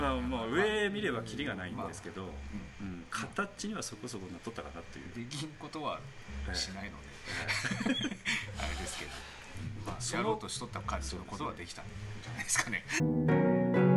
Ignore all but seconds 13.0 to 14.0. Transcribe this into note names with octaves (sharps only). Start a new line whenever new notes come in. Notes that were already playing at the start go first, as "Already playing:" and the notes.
Already playing: D#2 D#3 B3
B2 F#3 C#4 A#4
C#3 F#3 C#4 B4